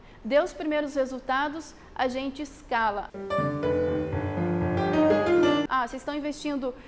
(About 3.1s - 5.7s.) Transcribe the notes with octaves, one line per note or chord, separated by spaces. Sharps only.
G3
D5
D3
F1 B4
D#2
G1
F3
G1
G4
G2
D#4
G#3 G#4
F4
D#3
D4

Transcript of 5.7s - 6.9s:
Ah, vocês estão investindo